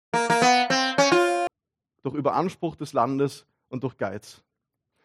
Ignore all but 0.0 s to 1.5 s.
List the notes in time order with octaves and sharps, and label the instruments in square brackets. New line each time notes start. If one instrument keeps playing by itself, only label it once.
[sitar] A#3
A#3
B3
C4
C#4
F4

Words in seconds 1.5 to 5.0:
durch Überanspruch des Landes und durch Geiz.